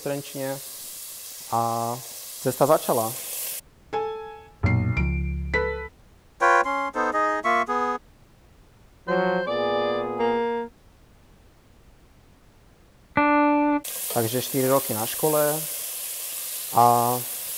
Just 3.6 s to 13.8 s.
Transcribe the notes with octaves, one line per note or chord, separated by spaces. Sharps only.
A4 G#5
B1 F#2 A#2 C7
C#2 F3 D7
A4 B4 B6
F4 B4 C#5 G5
C#4 C6
B3 D#4 A4 C5
D#4 G#4 D#5
A#3 F4 E5 C#6
B3 G#4
F3 F#3 C5
A#2 B3 G#4 D5
A#3
D4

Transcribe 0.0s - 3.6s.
Trenčine a cesta začala.